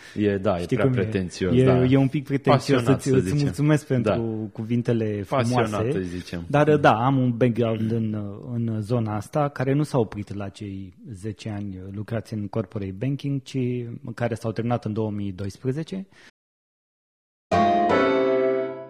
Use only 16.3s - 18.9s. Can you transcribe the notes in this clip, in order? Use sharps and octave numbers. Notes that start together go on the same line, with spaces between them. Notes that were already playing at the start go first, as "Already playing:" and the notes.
D2 G#3 D#4 F4 D#5 G5 C#6
C3 C#4 E4 A4 B4